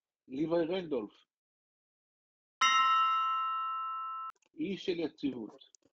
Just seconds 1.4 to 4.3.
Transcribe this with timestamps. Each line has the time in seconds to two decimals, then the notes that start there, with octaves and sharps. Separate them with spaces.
2.61 C6 E6 A#6 C7 F7